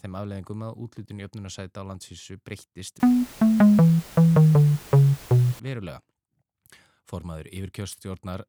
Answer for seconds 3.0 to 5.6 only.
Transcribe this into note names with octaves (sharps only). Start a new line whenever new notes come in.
B3
A3
G#3
E3
E3
D#3
D3
C#3
B2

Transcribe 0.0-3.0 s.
þeim afleðingum að útlutun í öfnunarsæti á landsvísu breyttist